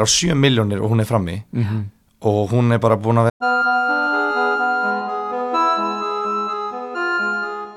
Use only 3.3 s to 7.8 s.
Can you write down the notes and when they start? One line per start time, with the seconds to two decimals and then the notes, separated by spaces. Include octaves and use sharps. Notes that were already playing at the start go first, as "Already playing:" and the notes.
3.41 B3 F6
3.65 B3
3.88 D4
4.13 G#4
4.36 B3
4.59 B3
4.83 G#3
5.07 G#4
5.31 B3
5.53 E4 E6
5.77 G#3
6.00 G#4
6.24 G#3
6.48 G#4
6.72 B3
6.94 F4 F6
7.19 G#3
7.42 G#4